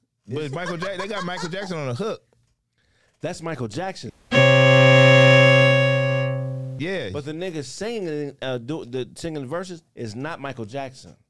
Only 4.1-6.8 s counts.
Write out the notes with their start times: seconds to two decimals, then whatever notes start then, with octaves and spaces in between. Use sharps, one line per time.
4.32 C3 C#5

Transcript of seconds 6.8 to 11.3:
Yeah. but the nigga singing, uh, do, the singing verses is not Michael Jackson.